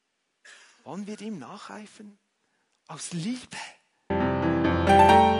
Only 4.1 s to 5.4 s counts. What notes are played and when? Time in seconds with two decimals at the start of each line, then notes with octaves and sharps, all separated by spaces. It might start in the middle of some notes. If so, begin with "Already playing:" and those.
Already playing: F2 C3 E3 G3 A5
4.20 C3
4.42 E3
4.64 F2
4.87 G3 G5
4.99 A5
5.09 A3 G5 A#5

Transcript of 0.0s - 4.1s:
Wollen wir ihm nacheifern? Aus Liebe.